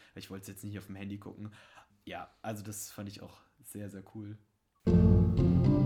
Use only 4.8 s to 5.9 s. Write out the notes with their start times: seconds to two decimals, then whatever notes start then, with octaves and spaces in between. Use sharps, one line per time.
4.87 A1 F#2 F3 A3
5.37 F#1 C3 F3
5.64 C3 G3 D4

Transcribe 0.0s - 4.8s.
Ich wollte es jetzt nicht auf dem Handy gucken. Ja, also das fand ich auch sehr, sehr cool.